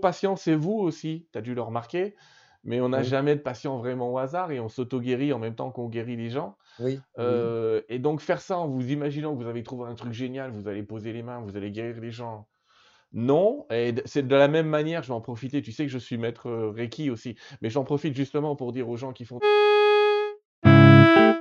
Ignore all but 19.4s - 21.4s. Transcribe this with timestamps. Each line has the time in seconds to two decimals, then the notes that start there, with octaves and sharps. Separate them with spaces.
19.42 G#4
20.65 G#2 C#3 E4
21.16 A3 G4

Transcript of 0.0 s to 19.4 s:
patients, c'est vous aussi. Tu as dû le remarquer. Mais on n'a jamais de patients vraiment au hasard et on s'auto-guérit en même temps qu'on guérit les gens. Oui, euh, Et donc faire ça en vous imaginant que vous avez trouvé un truc génial, vous allez poser les mains, vous allez guérir les gens non, et c'est de la même manière, je vais en profiter, tu sais que je suis maître euh, Reiki aussi, mais j'en profite justement pour dire aux gens qui font